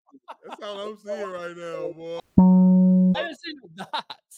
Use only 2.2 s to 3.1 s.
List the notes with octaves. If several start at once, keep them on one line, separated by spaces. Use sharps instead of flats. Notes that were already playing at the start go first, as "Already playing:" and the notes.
F#3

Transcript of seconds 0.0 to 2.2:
that's all I'm seeing right now, boy.